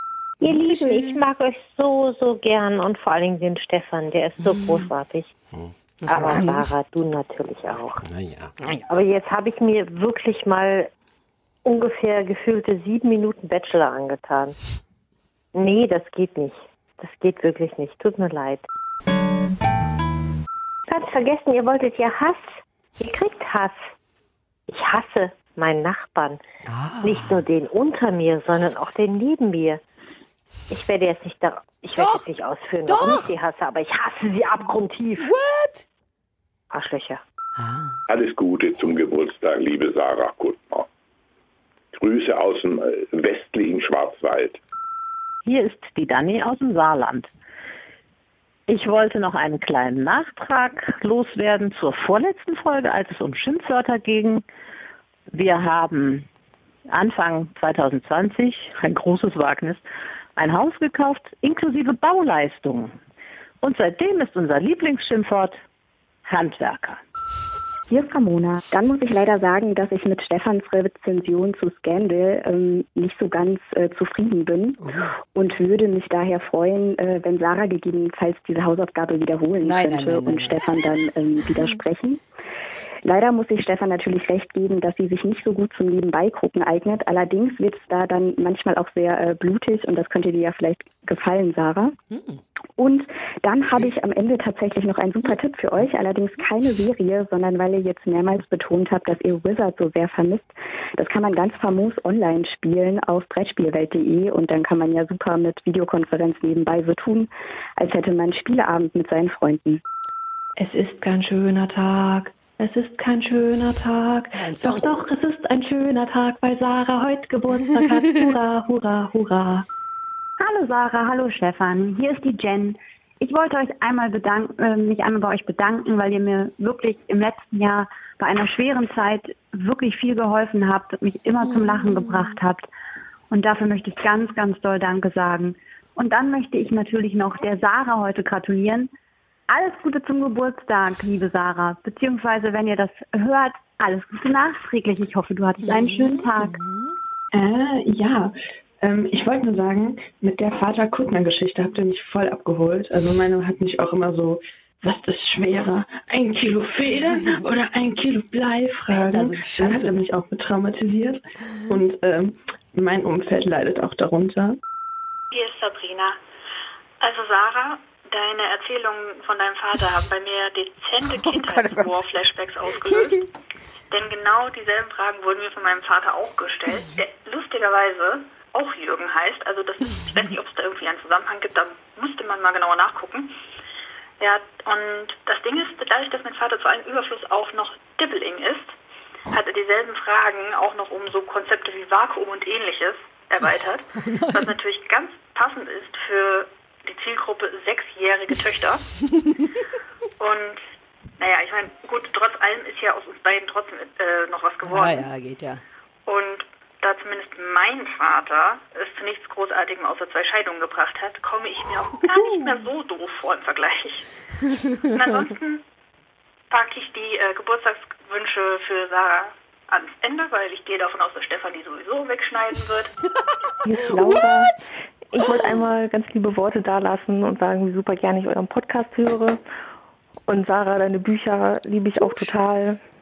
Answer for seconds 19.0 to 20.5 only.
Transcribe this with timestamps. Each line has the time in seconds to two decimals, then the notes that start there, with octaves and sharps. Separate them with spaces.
19.07 D3 F#3 G3 C#5
19.61 A#1 G#2 A3 G5
19.81 D#2
19.99 E4